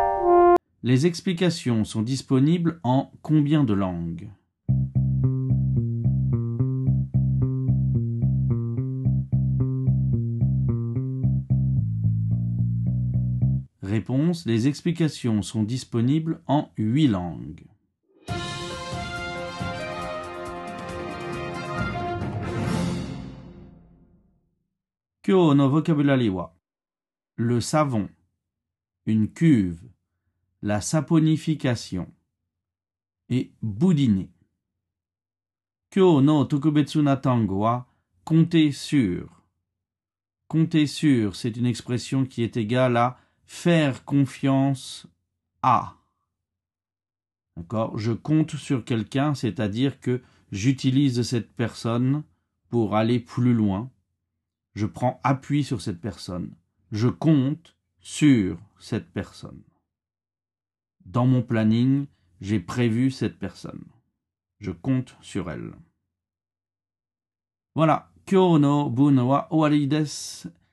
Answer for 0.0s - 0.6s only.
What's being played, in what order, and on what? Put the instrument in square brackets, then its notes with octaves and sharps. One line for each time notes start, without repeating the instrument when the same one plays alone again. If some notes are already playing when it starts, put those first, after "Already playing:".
Already playing: [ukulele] G4 D5 F5 A#5
[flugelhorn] F4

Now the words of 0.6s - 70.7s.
Les explications sont disponibles en combien de langues? Réponse. Les explications sont disponibles en huit langues. Kyo no. Le savon. Une cuve. La saponification. Et boudiner. Kyo no tokubetsu na wa? Compter sur. Compter sur, c'est une expression qui est égale à faire confiance à. D'accord? Je compte sur quelqu'un, c'est-à-dire que j'utilise cette personne pour aller plus loin. Je prends appui sur cette personne. Je compte sur cette personne. Dans mon planning, j'ai prévu cette personne. Je compte sur elle. Voilà. Kyo no bun wa owari desu.